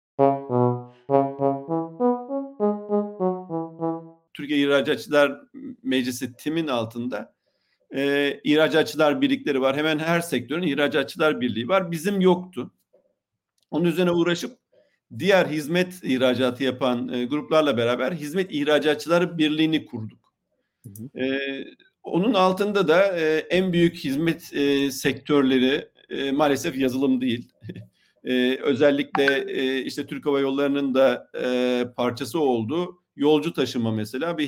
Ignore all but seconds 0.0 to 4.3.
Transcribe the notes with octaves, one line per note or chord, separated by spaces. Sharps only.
C#3
B2
C#3
C#3
E3
B3
C#4
G#3
G#3
F#3
E3
E3